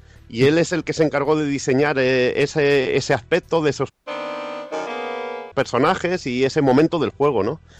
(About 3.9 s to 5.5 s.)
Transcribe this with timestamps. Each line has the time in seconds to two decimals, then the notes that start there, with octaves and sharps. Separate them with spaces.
4.08 D#3 B3 C4 D4
4.71 F#2 D3 D#3
4.87 C#3 A#3 B3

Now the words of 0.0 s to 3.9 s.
Y él es el que se encargó de diseñar eh, ese, ese aspecto de esos